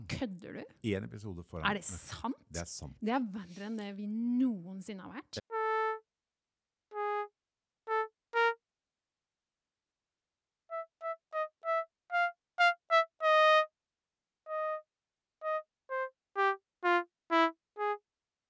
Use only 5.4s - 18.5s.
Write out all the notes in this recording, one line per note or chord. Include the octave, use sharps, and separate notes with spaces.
A4
G#4
A4
A#4
E5
E5
D#5
E5
F5
F5
E5
D#5
D#5
D#5
C5
G4
F4
E4
G#4